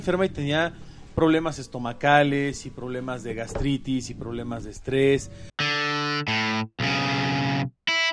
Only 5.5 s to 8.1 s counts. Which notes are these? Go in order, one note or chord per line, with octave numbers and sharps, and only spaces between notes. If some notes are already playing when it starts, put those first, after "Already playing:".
D3
A2
B1 C#3
E4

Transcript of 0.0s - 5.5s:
enferma y tenía problemas estomacales y problemas de gastritis y problemas de estrés